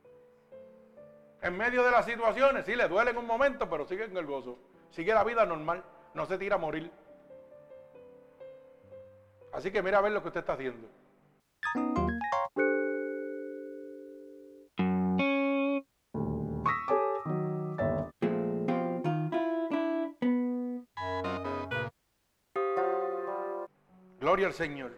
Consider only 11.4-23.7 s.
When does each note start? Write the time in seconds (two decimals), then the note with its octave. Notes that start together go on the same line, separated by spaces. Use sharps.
11.63 A#5 D#6 G#6 A6
11.75 B3 C#4 D#4 D#6
11.96 D#2 F#3 F4 G4 F5 C6
12.07 A#3 G#6
12.21 G#5 A#6
12.32 C#5 F5 G5 A#5 C6 C#6
12.56 D4 G4 A4 C5 F#6 C#7
14.79 F#2
15.19 C#4
16.14 D#1 D2
16.66 C#6 D#6 E6 A#6 B6
16.88 G4 A4 C#5 G#5 A5 D6
17.25 D#3 F#3
17.78 G1 D#2 C#5 E5 A6
18.22 A#2 F3 G#3 A3 C4
18.68 B2 F3 C4 F4 G4
19.04 D#3 F4
19.32 E4 F4
19.71 D4 E4
20.22 B3
20.97 F#2 G#5 B5
21.24 F#3 C4 F4 D#5
21.44 C#3 B3 D#4
21.71 D2 G2 A#2 C#3 B4
22.56 G4 C5 F5 D#6
22.76 F#3 F4 C5
23.27 G3